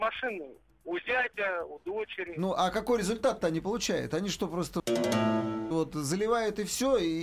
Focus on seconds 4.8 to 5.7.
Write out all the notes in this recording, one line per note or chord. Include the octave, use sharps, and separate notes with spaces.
A#2
E2
G#2
A2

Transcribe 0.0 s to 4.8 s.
машин у зятя, у дочери. Ну, а какой результат-то они получают? Они что, просто